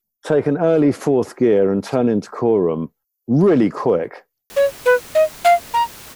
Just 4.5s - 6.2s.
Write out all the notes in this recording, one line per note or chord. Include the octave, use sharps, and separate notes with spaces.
C#5
B4
D#5
F5
A#5